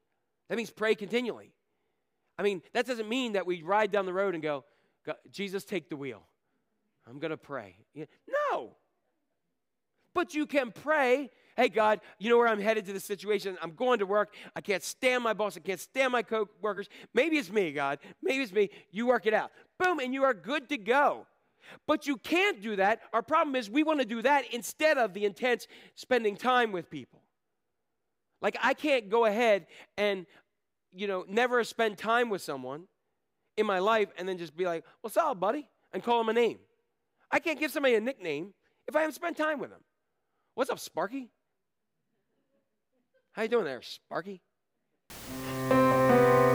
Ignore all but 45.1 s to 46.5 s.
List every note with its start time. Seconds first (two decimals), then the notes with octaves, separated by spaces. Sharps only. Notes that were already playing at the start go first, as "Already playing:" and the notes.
45.31 C3
45.71 C4
45.92 C4
46.09 B3